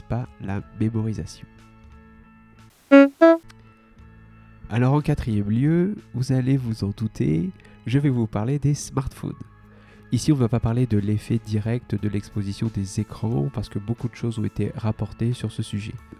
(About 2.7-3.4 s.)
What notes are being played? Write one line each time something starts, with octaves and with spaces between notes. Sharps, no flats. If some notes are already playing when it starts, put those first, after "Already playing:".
C#4
E4